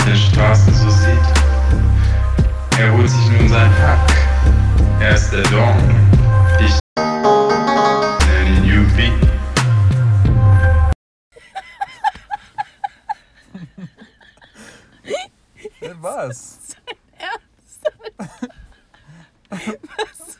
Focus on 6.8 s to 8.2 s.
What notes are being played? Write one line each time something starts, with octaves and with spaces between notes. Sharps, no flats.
D#2 D#4
C#3 G#3
D#2 D#4
C#4
C#3 G#3
C#4
D#4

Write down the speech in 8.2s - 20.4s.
nenne ihn UB. Was? Was